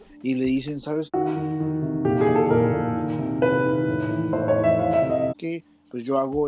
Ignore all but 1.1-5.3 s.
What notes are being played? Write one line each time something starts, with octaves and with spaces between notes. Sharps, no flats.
D#3 F#4
D#3
D#3
C3
A#2 G4
G#4
A#2
A4
A#2 A#4
A#2
D#3
C3
C3 B4
D#3
A2
E3
A2 C5
C#5
E3
E5
E3 F5
E5
C3
D#5